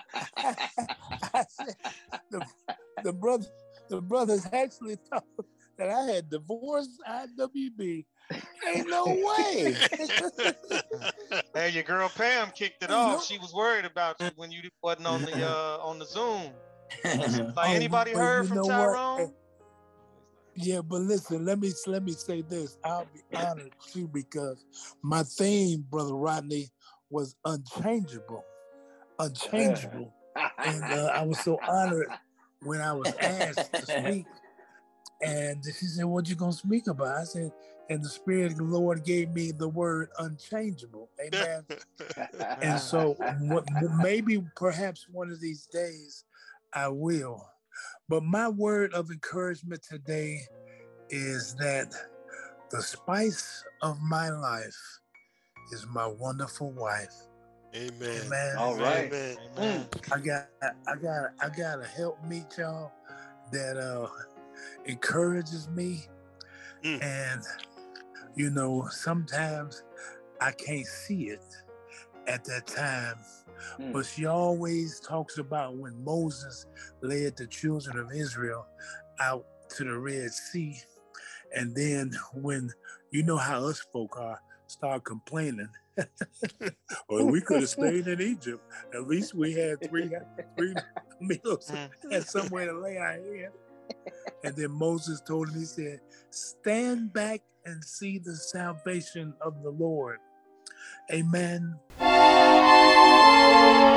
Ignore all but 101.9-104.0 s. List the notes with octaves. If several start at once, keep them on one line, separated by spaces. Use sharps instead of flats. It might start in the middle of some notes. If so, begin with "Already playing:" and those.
C4 D#4 F#4 F5 A5
A5 C6
A#3 C#4 A4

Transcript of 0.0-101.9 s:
said, the, the brother the brothers actually thought that I had divorced IWB. Ain't no way. hey, your girl Pam kicked it off. She was worried about you when you wasn't on the uh, on the Zoom. like oh, anybody heard from Tyrone? What? Yeah, but listen, let me let me say this. I'll be honored too because my theme, brother Rodney, was unchangeable, unchangeable, and uh, I was so honored when I was asked to speak. And she said, "What you gonna speak about?" I said, "And the Spirit of the Lord gave me the word unchangeable." Amen. and so, what, maybe, perhaps one of these days, I will. But my word of encouragement today is that the spice of my life is my wonderful wife. Amen. Amen. All right. Amen. Amen. I got I got I gotta help meet y'all that uh encourages me. Mm. And you know, sometimes I can't see it at that time. Mm. But she always talks about when Moses led the children of Israel out to the Red Sea. And then when you know how us folk are, start complaining. well, we could have stayed in Egypt. At least we had three three meals mm. and somewhere to lay our head. And then Moses told him, he said, Stand back and see the salvation of the Lord. Amen.